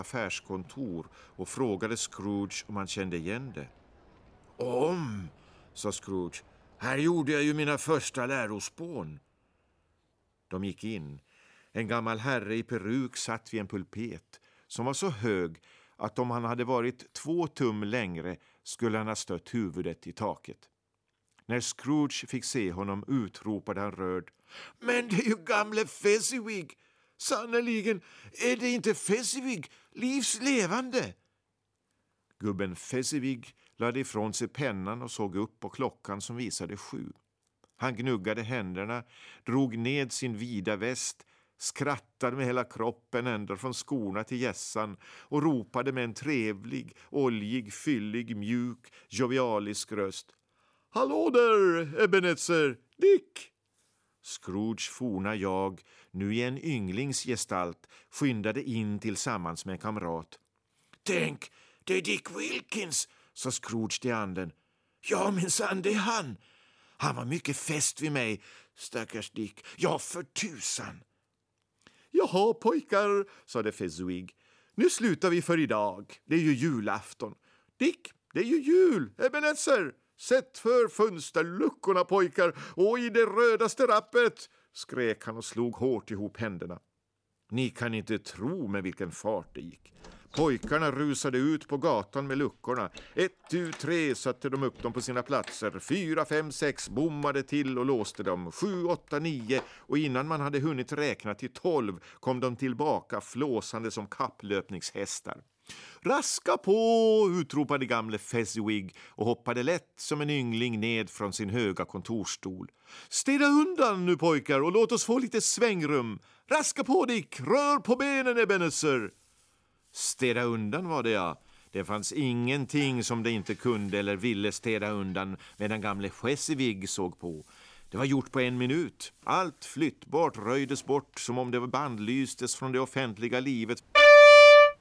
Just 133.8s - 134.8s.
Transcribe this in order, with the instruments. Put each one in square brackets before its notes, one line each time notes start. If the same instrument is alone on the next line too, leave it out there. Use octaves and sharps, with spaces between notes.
[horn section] D5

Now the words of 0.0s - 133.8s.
affärskontor och frågade Scrooge om han kände igen det. Om, sa Scrooge. Här gjorde jag ju mina första lärospån. De gick in. En gammal herre i peruk satt vid en pulpet som var så hög att om han hade varit två tum längre skulle han ha stött huvudet i taket. När Scrooge fick se honom utropade han rörd. Men det är ju gamle Fezziwig! Sannerligen, är det inte Fezziwig, livs levande? Gubben Fezziwig lade ifrån sig pennan och såg upp på klockan som visade sju. Han gnuggade händerna, drog ned sin vida väst, skrattade med hela kroppen ända från skorna till gässan och ropade med en trevlig, oljig, fyllig, mjuk, jovialisk röst. Hallå där, Ebenezer! Dick! Scrooge forna jag, nu i en ynglings gestalt, skyndade in tillsammans med en kamrat. Tänk, det är Dick Wilkins, sa Scrooge till anden. Ja, minsann, det är han. Han var mycket fäst vid mig, stackars Dick. Ja, för tusan. Jaha, pojkar, sade Fezzuig. Nu slutar vi för idag. Det är ju julafton. Dick, det är ju jul, Ebenezer. Sätt för fönsterluckorna pojkar och i det rödaste rappet, skrek han och slog hårt ihop händerna. Ni kan inte tro med vilken fart det gick. Pojkarna rusade ut på gatan med luckorna. Ett, tu, tre satte de upp dem på sina platser. Fyra, fem, sex bommade till och låste dem. Sju, åtta, nio och innan man hade hunnit räkna till tolv kom de tillbaka flåsande som kapplöpningshästar. Raska på! utropade gamle Fezziwig och hoppade lätt som en yngling ned från sin höga kontorsstol. Städa undan nu pojkar och låt oss få lite svängrum. Raska på Dick, rör på benen Ebenezer! Städa undan var det ja. Det fanns ingenting som de inte kunde eller ville städa undan medan gamle Fezziwig såg på. Det var gjort på en minut. Allt flyttbart röjdes bort som om det bandlystes från det offentliga livet